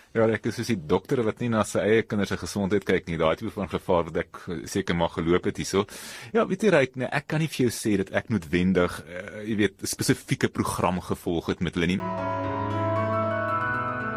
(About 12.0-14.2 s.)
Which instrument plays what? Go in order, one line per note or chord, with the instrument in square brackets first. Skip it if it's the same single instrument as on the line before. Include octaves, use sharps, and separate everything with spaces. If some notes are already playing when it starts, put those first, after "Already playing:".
Already playing: [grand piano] G#2 F#3 E4 B5
C#4
G#2
E4
A3 C#6
E6
D#4
F#6
B2 E6
F#6
B2 E6
D#6
A3 E6